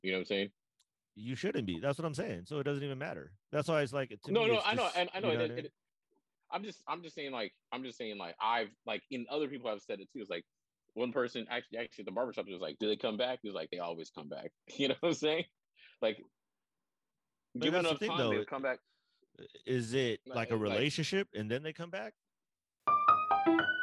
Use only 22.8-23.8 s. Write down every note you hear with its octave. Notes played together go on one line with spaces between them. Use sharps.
D6
D#6
G5
E4
F#6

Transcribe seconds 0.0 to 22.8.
You know what i'm saying you shouldn't be. That's what I'm saying. So it doesn't even matter. That's why it's like to no, me, no. I know, and I know. You know it, it, I'm just, I'm just saying, like, I'm just saying, like, I've like in other people have said it too. It's like one person actually, actually, the barbershop was like, "Do they come back?" He was like, "They always come back." You know what I'm saying? Like, give enough thing, time, though, they come back. Is it like, like a relationship like, and then they come back?